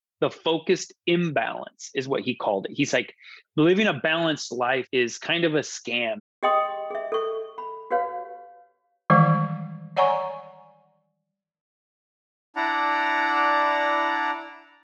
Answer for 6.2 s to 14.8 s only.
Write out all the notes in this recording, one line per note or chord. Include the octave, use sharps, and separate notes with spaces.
G4 G#4 D#5 G5 C6 D#6
G#4 D#5 E5
A4 C#6
B5
F#4 G4 B4 C#5 F5
D#3 E3 G3 G#3 D5
C#5 D5 F#5 G#5 A#5 C#6
D4 E4 D5 F#5 A#5